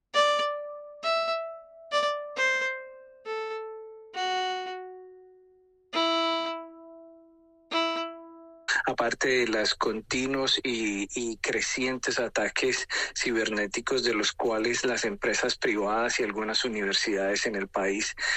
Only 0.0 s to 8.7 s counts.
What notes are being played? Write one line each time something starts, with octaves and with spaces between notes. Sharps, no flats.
D5
E5
D5
C5
A4
F#4
E4
E4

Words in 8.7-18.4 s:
aparte de los continuos y, crecientes ataques cibernéticos de los cuales las empresas privadas y algunas universidades en el país